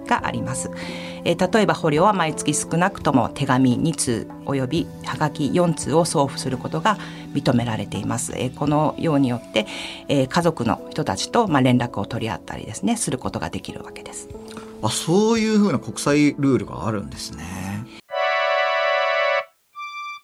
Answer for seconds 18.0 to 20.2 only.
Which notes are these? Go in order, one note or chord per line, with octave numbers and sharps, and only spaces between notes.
C#5 D5 E5 F#5 B5
D6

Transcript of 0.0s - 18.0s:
があります、えー、例えば捕虜は毎月少なくとも手紙2通およびはがき4通を送付することが 認められています、えー、このようによって、えー、家族の人たちとまあ連絡を取り合ったりですねすることができるわけです。あそういうふうな国際ルールがあるんですね。